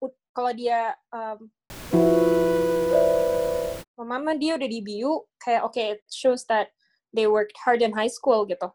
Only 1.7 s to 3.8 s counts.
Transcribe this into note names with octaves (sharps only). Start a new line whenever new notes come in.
F3 E4 F#4 B4
C5 D5 E5